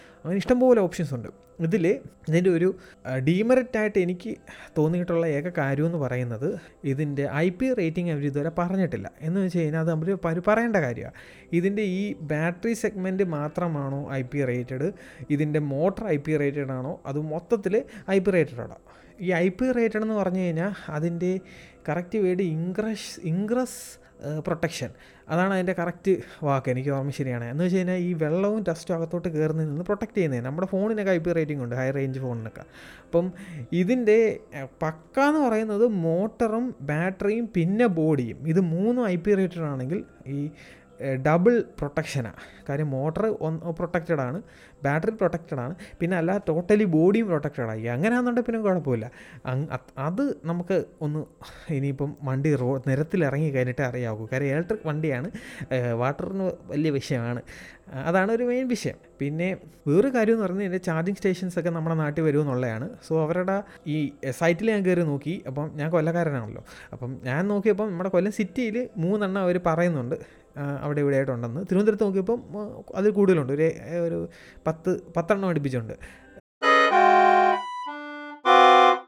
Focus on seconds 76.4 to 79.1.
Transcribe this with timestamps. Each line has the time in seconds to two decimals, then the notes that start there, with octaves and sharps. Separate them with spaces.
76.62 C#4 G#4 A4 B4 D#5 F#6
76.91 G#3 F4 F#4 G5
77.52 B5
77.87 D4
78.45 C4 F4 F#4 B4 C6 D6